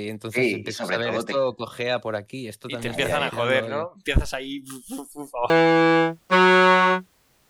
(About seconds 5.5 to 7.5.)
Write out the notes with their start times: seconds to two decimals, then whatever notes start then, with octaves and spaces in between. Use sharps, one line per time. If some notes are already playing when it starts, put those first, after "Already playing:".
Already playing: E3
6.31 F#3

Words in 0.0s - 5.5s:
Y entonces empiezas a ver, esto cojea por aquí, esto y te empiezan a joder, ¿no? Empiezas ahí...